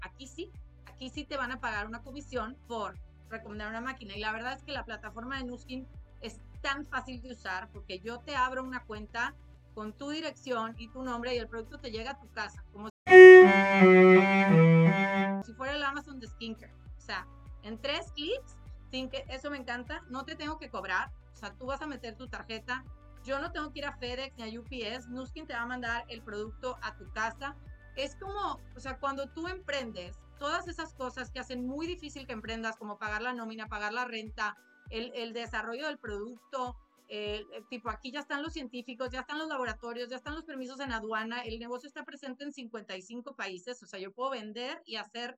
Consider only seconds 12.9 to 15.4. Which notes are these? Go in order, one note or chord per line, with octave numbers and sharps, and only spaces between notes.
F#4
G3
F#3
G3
E3
G3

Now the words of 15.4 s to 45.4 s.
si fuera el Amazon de Skincare. O sea, en tres clics, sin que eso me encanta, no te tengo que cobrar. O sea, tú vas a meter tu tarjeta. Yo no tengo que ir a FedEx ni a UPS. Nuskin te va a mandar el producto a tu casa. Es como, o sea, cuando tú emprendes, todas esas cosas que hacen muy difícil que emprendas, como pagar la nómina, pagar la renta, el, desarrollo del producto, tipo aquí ya están los científicos, ya están los laboratorios, ya están los permisos en aduana, el negocio está presente en 55 países, o sea, yo puedo vender y hacer